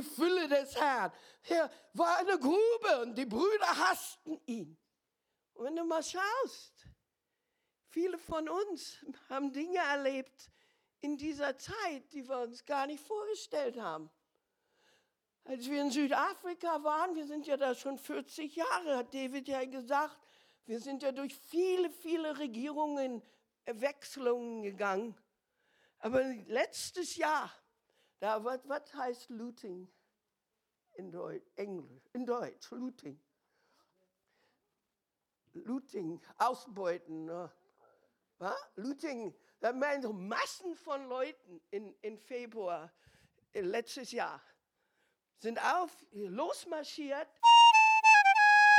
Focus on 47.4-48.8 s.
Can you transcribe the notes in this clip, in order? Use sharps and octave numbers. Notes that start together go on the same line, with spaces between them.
A#5
A5
A5
G#5
G5
A5
G#5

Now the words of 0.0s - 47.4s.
Fülle des Herrn. Er war eine Grube und die Brüder hassten ihn. Und wenn du mal schaust, viele von uns haben Dinge erlebt in dieser Zeit, die wir uns gar nicht vorgestellt haben. Als wir in Südafrika waren, wir sind ja da schon 40 Jahre, hat David ja gesagt, wir sind ja durch viele, viele Regierungen, Wechselungen gegangen. Aber letztes Jahr, da, was, was heißt Looting in Deutsch, Englisch, in Deutsch, Looting? Looting, Ausbeuten. Ne? Was? Looting, da meinen so Massen von Leuten in, in Februar äh, letztes Jahr sind auf, losmarschiert,